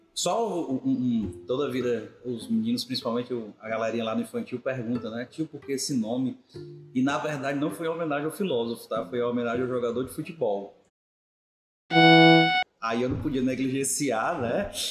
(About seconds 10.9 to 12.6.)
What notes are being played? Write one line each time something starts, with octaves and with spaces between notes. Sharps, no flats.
E3 F#5